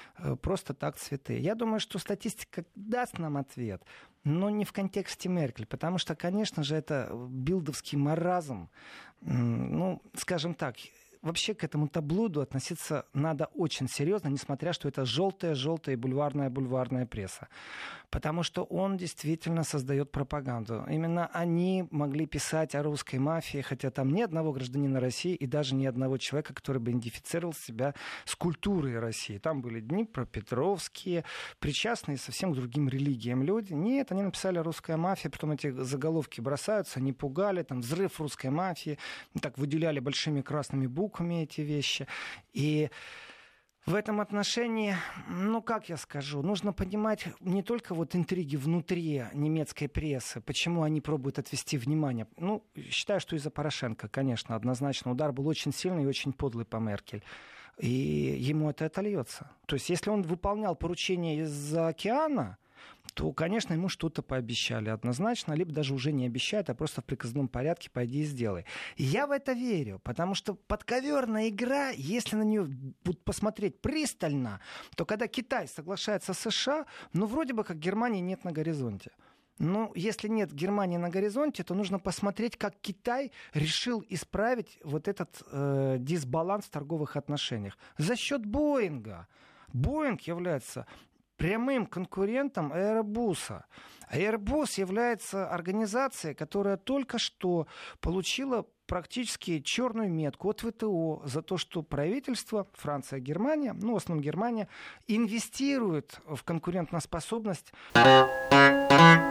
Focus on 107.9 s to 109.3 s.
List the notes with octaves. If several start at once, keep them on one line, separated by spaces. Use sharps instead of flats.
A#2
C3
C#3
C#3
E3